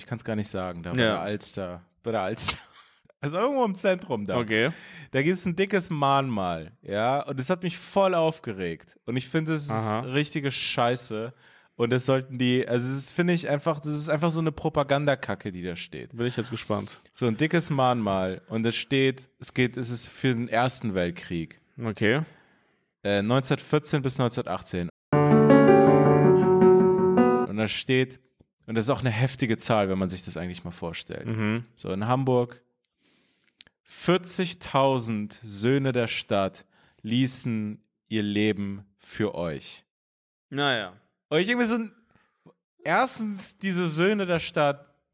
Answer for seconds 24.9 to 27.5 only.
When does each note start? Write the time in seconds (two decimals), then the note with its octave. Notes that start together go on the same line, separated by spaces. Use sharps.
25.13 D3
25.31 A3
25.50 C#4
25.68 G4
25.87 D3
26.05 D3
26.24 F#3
26.42 F#3
26.61 F#3
26.80 F#3
26.98 F#3
27.17 B3